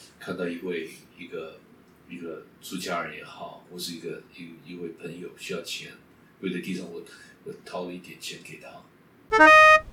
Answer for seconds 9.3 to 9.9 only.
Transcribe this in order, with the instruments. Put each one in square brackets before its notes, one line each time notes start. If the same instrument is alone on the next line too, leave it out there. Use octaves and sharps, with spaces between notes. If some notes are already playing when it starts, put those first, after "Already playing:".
[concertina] A4
D#4
D#5